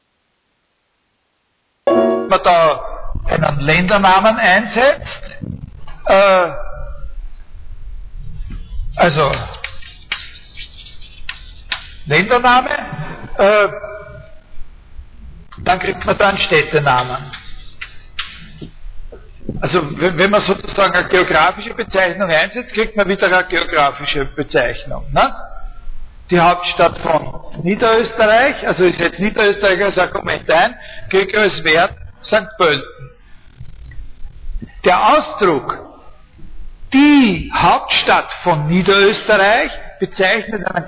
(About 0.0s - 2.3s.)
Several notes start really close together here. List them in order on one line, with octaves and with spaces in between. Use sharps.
C#5 E4 F#4 A#3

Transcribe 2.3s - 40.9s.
man da einen Ländernamen einsetzt, äh, also Ländername, äh, dann kriegt man da einen Städtenamen. Also wenn man sozusagen eine geografische Bezeichnung einsetzt, kriegt man wieder eine geografische Bezeichnung. Ne? Die Hauptstadt von Niederösterreich, also ich setze Niederösterreich als Argument ein, kriege als Wert St. Pölten. Der Ausdruck die Hauptstadt von Niederösterreich bezeichnet einen